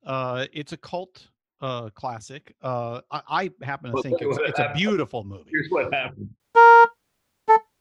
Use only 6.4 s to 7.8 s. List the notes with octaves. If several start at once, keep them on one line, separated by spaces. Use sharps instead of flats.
A#4
A4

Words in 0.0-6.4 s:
Uh, it's a cult uh, classic. Uh, I, I happen to Well, think it's, it's a beautiful movie. Here's what happened.